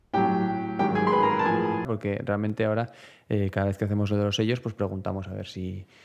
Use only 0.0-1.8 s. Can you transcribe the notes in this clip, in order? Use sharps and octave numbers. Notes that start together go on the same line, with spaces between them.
A2 F#3 G4 G5
G#2 D#3 F#3 G4 G5
G#4 G#5
C6
B4 B5
A#4 A#5
A5
A2 F3 G#4 G#5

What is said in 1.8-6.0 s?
porque realmente ahora, eh, cada vez que hacemos lo de los sellos, pues preguntamos a ver si,